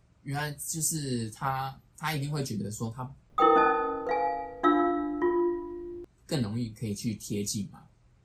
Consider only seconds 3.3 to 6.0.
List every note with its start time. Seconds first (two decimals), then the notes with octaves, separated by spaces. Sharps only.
3.38 E4 A#4 B4 G5 D#6
3.56 C#4 D#5 A5
4.07 B4 F5 G#5
4.63 D4 F4 F5 E6
5.22 F4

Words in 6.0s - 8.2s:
更容易可以去贴近嘛。